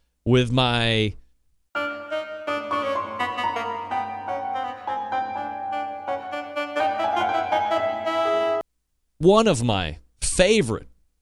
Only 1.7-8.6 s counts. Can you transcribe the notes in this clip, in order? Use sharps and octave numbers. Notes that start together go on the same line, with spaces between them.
D4 F6
D#4
D4 D#6
D4 C#6
C#4
C6
B3 B5
B3
A#5
A#3
B3 G5
C#4 F#5
C4
B3
C4 G#5
C4 G5
D4 G#5
D4
C#4 F#5
D4
D4
D4
D#4 G5
E4
G#5
F5
F4
F#5
E4 G5
D#4 G#5
E4
E5
E4
G#4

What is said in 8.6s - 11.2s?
one of my favorite